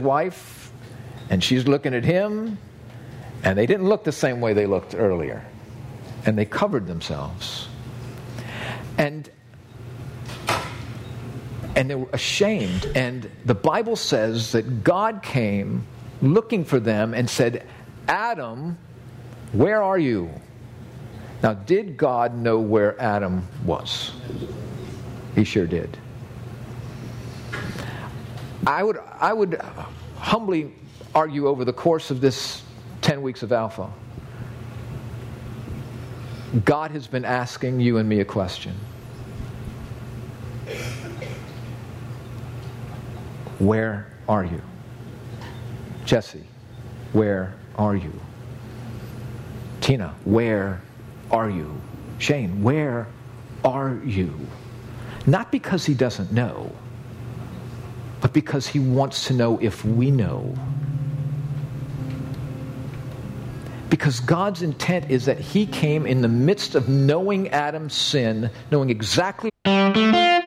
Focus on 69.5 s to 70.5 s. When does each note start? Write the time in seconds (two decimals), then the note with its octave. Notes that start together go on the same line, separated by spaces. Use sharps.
69.66 G3
69.96 A3
70.13 F4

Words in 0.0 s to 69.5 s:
wife, and she's looking at him, and they didn't look the same way they looked earlier. And they covered themselves. And and they were ashamed. And the Bible says that God came looking for them and said, Adam, where are you? Now, did God know where Adam was? He sure did. I would, I would humbly argue over the course of this 10 weeks of Alpha. God has been asking you and me a question Where are you? Jesse, where are you? Tina, where are you? Shane, where are you? Not because he doesn't know, but because he wants to know if we know. Because God's intent is that He came in the midst of knowing Adam's sin, knowing exactly